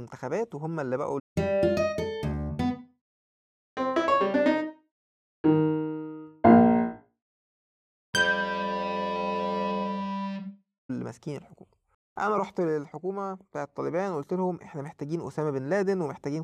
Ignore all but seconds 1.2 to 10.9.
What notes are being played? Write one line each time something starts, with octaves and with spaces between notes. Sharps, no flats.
G3
F4
D#5
A4
D2
B3
C4
E4
C#5
G3
D4
D#4
D#3
A#1 A#2 A#3 F5
F2 G3 B5 G6